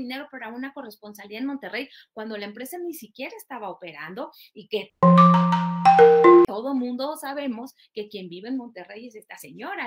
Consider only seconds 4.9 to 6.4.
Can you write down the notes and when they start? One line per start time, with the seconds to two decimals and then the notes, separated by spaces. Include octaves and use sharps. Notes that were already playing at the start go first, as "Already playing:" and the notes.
5.03 F3
5.18 D6
5.34 A#5
5.52 A#5
5.85 G5
5.99 A#4
6.24 F4